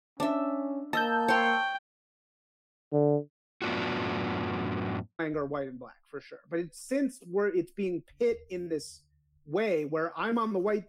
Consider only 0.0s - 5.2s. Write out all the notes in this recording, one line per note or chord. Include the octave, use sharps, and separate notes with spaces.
C#4 D4 E5
A#3 D#5 A5 E6 G6
C#5 G5 C6
D3
F#2 A2 B3 D4 F4 F#4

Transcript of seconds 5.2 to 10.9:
anger, white and black for sure. But it's since we're it's being pit in this way where I'm on the white